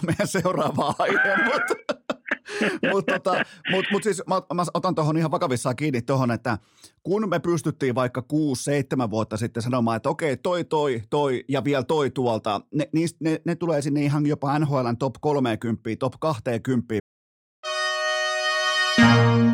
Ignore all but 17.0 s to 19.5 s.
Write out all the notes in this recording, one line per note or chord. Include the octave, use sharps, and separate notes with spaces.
F#4 D#5
A#2 A#3